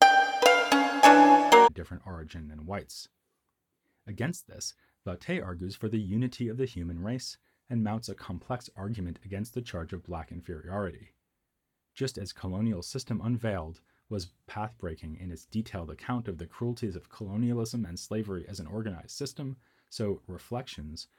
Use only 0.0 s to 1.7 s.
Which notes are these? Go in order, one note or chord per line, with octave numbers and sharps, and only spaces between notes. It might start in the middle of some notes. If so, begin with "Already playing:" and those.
G5
B4 F5
C#4
E3 D4 C#5 G#5
F#3 A#3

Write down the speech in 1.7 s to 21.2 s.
different origin than whites. Against this, Vastey argues for the unity of the human race and mounts a complex argument against the charge of black inferiority just as Colonial System Unveiled was path-breaking in its detailed account of the cruelties of colonialism and slavery as an organized system, so Reflections